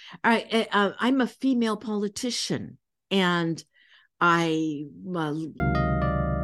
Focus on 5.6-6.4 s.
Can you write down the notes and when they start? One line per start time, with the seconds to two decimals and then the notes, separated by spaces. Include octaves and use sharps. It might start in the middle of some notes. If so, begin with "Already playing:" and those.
Already playing: C#2 C3 D#3 F#3 F5
5.75 D#5
6.02 D5